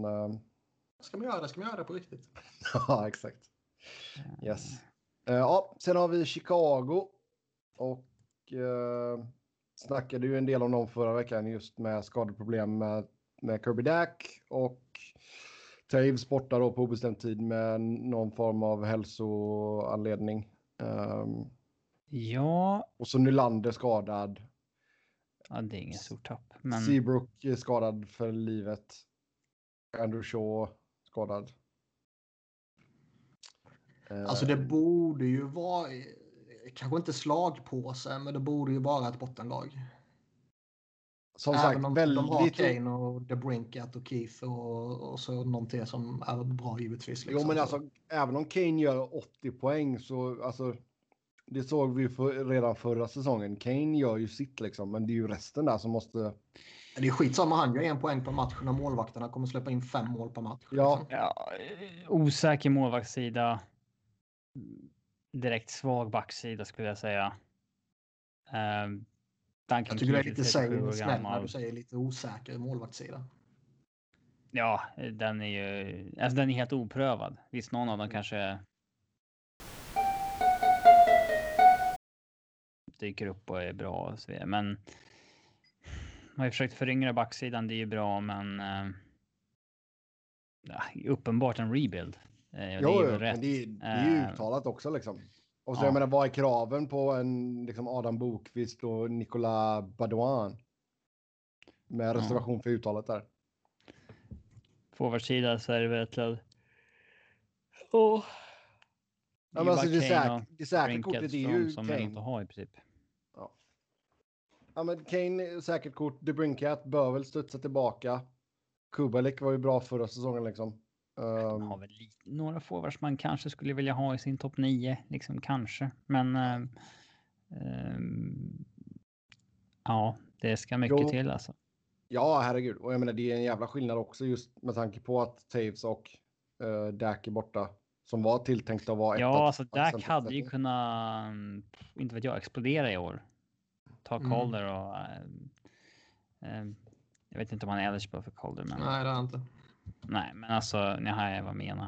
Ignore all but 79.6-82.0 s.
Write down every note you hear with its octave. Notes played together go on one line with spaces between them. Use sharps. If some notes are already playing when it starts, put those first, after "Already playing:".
G5
F#5
F#5
F5
E5
D#5
F#5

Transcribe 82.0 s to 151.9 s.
dyker upp och är bra och så vidare, men man har ju försökt föryngra backsidan. Det är ju bra, men. Ja, uppenbart en rebuild. Äh, jo, det är, men det, det är ju uttalat också liksom. Och så ja. jag menar, vad är kraven på en liksom Adam Bokvist och Nicolas Badouin? Med reservation ja. för uttalet där. Forwardsida så är det till... Oh. Ja, men alltså, det, säk det säkra kortet är ju som Kane. Som ha i princip. Ja. ja, men Kane säkert kort. The Brinkat bör väl studsa tillbaka. Kubalik var ju bra förra säsongen liksom. Um, har väl lite, några forwards man kanske skulle vilja ha i sin topp 9, liksom kanske. Men uh, ja, det ska mycket jo. till alltså. Ja, herregud. Och jag menar, det är en jävla skillnad också just med tanke på att Taves och uh, Dak är borta. Som var tilltänkt att vara Ja, alltså Dak hade ju kunnat, mm, inte vet jag, explodera i år. Ta mm. Calder och... Uh, uh, jag vet inte om han är eligible för Calder, men... Nej, det är han inte. Nej, men alltså, ni har vad jag menar.